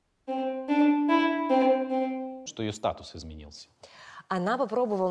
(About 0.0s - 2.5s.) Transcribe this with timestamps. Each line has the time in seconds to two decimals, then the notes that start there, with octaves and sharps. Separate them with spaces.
0.28 C4
0.69 D4
1.09 E4
1.50 C4
1.91 C4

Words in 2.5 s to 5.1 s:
что ее статус изменился. Она попробовала